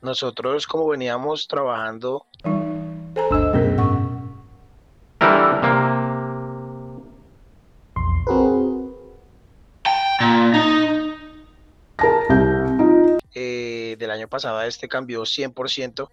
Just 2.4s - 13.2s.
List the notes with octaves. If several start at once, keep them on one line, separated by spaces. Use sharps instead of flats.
E3 G3 D#4
A4 C5 G#5 A#5
G1 D2 D4 D#5 E6
F#2 B2 A3 C#4 G#4 A#4 E6 B6
G#2 F#5 C#6
D3 E3 G3 E4 A#4
C3 A#3
A#1 E2 C6
C4 F#4 G#4 A#4 B4
G5
A#2
D#4
A#4 A5 A#6
C2 G6
D#4 F4